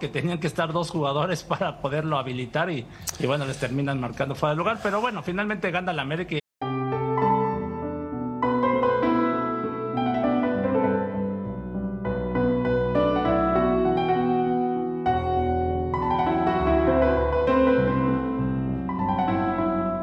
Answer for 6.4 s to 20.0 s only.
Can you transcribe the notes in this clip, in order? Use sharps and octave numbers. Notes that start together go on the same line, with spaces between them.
C3 G4 G5
C3 A4 A5
B5
G3 A4 A5
E2
D4
B2
B2 B4 B5
C5 C6
A3
B4 B5
B2 E4 E5
A3
A3
B2 G5
F#5
E5
B3 D4 D5
B4
G2
C4 C5
A4
G2 B4
G2
B1
G3
B1 B4
B2 B4
B1 B4
A3 D4 D5
F#5
B1 E4 E5
B2 F#4 F#5
E3 F#5
G5
F#4 F#5
B3
B3
E3
E1 F#4 F#5
E2
D3
E2 B5
A5
G5
F#5
F#3 E4 E5
F#4 F#5
D2
E4 E5
D2 C4 C5
B4
D2 B4
B4
A3 C4 C5
B4
C2
C4 C5
A3
C2
F#2
B5
G1 A5
G5
F#5
G1 E4 E5
F#2 E4 E5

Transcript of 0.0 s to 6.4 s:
Que tenían que estar dos jugadores para poderlo habilitar y, y bueno, les terminan marcando fuera de lugar, pero bueno, finalmente gana la América y